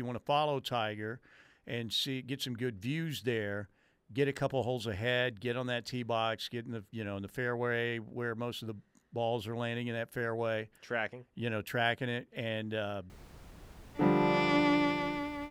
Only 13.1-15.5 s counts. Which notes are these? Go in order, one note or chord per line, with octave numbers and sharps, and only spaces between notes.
D3 F3 G3 D4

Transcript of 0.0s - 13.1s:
you want to follow Tiger and see, get some good views there, get a couple holes ahead, get on that tee box, get in the, you know, in the fairway where most of the balls are landing in that fairway. Tracking. You know, tracking it. And uh,